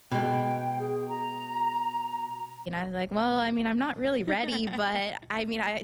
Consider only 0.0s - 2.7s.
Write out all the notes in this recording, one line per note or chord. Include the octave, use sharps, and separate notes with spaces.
B2 G#3 G5
G#4
A#5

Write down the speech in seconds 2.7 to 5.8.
And I was like, well, I mean, I'm not really ready, but I mean, I,